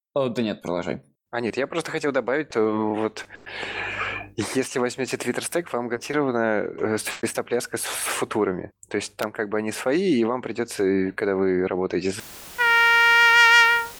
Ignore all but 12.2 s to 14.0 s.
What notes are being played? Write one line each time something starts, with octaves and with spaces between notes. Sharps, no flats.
A#4